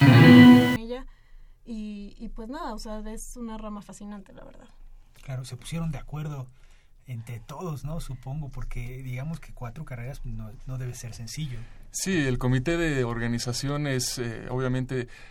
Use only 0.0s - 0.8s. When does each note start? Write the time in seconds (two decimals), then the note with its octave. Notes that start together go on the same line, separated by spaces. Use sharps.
0.01 C#3
0.07 C3
0.13 A#2
0.18 E3
0.24 B3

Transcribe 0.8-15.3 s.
ella. Y, y pues nada, o sea, es una rama fascinante, la verdad. Claro, se pusieron de acuerdo entre todos, ¿no? Supongo, porque digamos que cuatro carreras no, no debe ser sencillo. Sí, el comité de organización es, eh, obviamente,